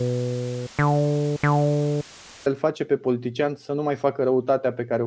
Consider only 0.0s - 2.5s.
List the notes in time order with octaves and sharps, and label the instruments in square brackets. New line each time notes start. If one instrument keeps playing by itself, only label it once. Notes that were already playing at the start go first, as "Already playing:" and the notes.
Already playing: [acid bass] B2
D3
D3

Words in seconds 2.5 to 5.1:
îl face pe politician să nu mai facă răutatea pe care o